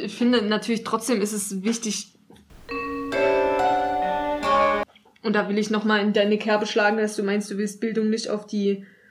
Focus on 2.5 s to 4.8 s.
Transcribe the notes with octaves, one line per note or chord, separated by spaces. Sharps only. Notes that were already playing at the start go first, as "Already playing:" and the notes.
C#4 A#4
D4 E4 G4 C5 C#5
F#5
F#3 D4
G#3 D4 C#5 D#5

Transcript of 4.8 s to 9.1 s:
und da will ich nochmal in deine Kerbe schlagen, dass du meinst, du willst Bildung nicht auf die,